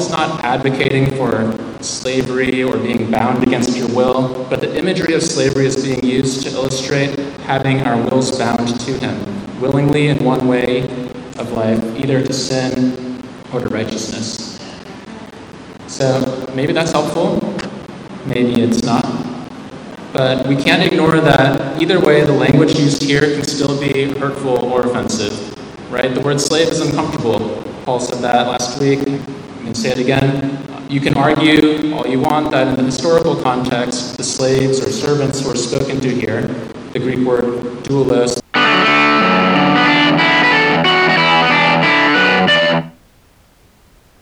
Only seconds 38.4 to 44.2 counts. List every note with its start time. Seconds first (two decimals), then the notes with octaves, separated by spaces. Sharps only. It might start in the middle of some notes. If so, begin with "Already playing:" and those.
38.56 D3 B3
38.64 A3
38.72 F#3
38.81 A3
38.87 D3
39.21 F#2
39.54 D3
39.76 B3
39.86 E2 D4
40.18 D3 E4
40.44 B4
40.51 E2 A4
40.85 E2 F#4
41.09 F#4
41.17 E2 E4
41.42 B3
41.50 E2 D4
41.83 D3 E4
42.15 F#2 B4
42.48 E2 D5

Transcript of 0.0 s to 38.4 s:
is not advocating for slavery or being bound against your will, but the imagery of slavery is being used to illustrate having our wills bound to Him, willingly in one way of life, either to sin or to righteousness. So maybe that's helpful, maybe it's not. But we can't ignore that either way, the language used here can still be hurtful or offensive, right? The word slave is uncomfortable. Paul said that last week. I'm going to say it again. You can argue all you want that in the historical context, the slaves or servants who are spoken to here, the Greek word doulos